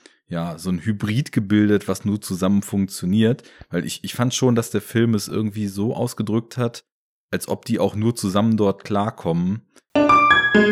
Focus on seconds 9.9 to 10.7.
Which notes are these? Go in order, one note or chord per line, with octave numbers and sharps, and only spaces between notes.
D4
D6
G#6
G#3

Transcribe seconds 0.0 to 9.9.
ja, so ein Hybrid gebildet, was nur zusammen funktioniert. Weil ich, ich fand schon, dass der Film es irgendwie so ausgedrückt hat, als ob die auch nur zusammen dort klarkommen.